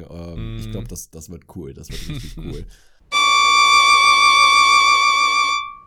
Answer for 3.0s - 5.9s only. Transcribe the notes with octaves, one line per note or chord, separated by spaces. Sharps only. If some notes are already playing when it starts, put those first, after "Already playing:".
C#6 D6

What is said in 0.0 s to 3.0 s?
Ähm, Mm. Ich glaube, das, das wird cool. Das wird richtig cool.